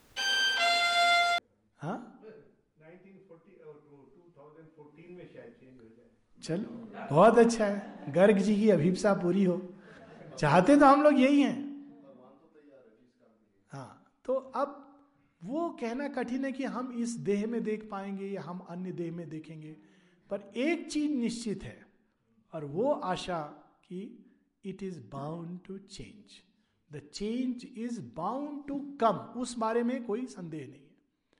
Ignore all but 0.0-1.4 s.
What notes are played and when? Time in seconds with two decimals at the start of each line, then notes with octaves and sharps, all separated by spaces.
0.18 G6
0.59 F5